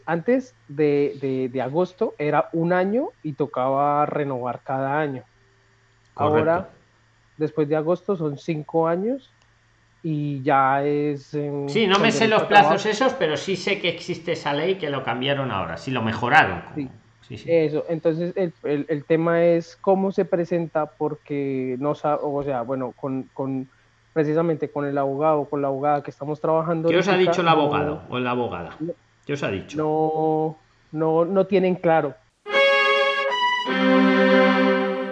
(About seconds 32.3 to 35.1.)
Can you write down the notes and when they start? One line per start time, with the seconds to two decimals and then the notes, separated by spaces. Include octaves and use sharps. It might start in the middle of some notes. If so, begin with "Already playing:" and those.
32.49 G#4 C#5
33.30 B5
33.67 G3 C4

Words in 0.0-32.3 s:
antes de, de, de agosto era un año y tocaba renovar cada año. Ahora, después de agosto son cinco años y ya es... sí, no me sé los plazos esos, pero sí sé que existe esa ley que lo cambiaron ahora, sí lo mejoraron. Sí. Sí, Eso, entonces el, el, el, tema es cómo se presenta porque no sabe, o sea, bueno, con, con, precisamente con el abogado, con la abogada que estamos trabajando. ¿Qué os ha dicho el abogado o la abogada? ¿Qué os ha dicho? No, no, no tienen claro